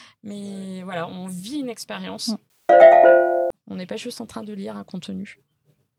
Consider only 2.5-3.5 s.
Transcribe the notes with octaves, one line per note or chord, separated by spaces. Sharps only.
F4 C5 D5 F5
E5 G5
F5 A5
F4 C5